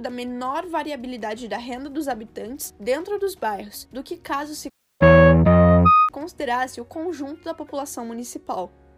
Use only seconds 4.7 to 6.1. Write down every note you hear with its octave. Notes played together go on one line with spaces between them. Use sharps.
E2 C#5
F2 D#5
D#6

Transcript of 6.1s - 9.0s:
considerasse o conjunto da população municipal.